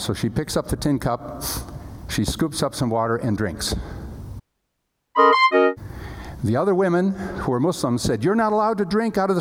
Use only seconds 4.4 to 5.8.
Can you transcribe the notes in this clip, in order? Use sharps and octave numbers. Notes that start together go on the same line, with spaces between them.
C#4 A4 A#4 D#5 B5 C6
C6
C#4 F#4 A#4 D#5